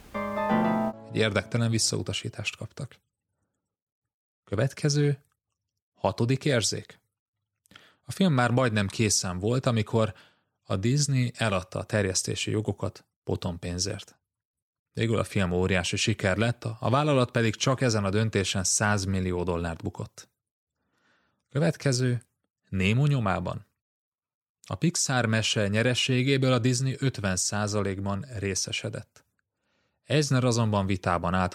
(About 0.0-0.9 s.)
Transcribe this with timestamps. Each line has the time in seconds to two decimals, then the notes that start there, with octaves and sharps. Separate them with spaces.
0.14 G#2 C5 D5 C6
0.36 D#5 A5
0.49 D2 B2 F3 A3 B4 G5
0.64 D#4 B4 E5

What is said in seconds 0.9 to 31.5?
Egy érdektelen visszautasítást kaptak. Következő Hatodik érzék. A film már majdnem készen volt, amikor a Disney eladta a terjesztési jogokat potonpénzért. Végül a film óriási siker lett, a vállalat pedig csak ezen a döntésen 100 millió dollárt bukott. Következő, Némo nyomában. A Pixar mese nyerességéből a Disney 50%-ban részesedett. Eisner azonban vitában állt